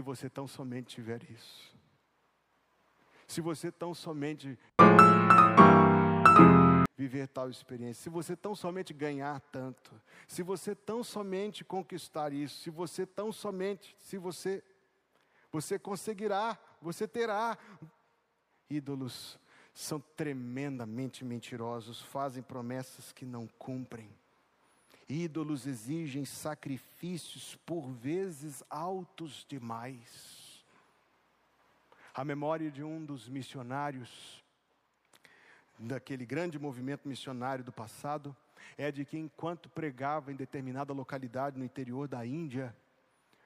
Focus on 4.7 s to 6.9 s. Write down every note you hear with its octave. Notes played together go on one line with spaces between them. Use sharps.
A2 F3 G#3 D6
E6
E6
D#6
G2 E3 G3 A#3 C#6
E6
F2 C3 F3 G#3 D#6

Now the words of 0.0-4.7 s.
você tão somente tiver isso, se você tão somente